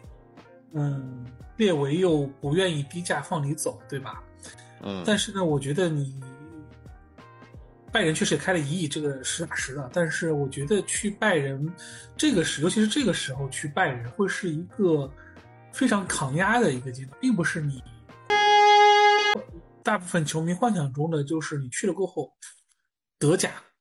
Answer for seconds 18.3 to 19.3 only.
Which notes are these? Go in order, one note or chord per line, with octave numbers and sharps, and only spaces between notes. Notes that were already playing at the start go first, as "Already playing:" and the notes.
Already playing: G#4
G#4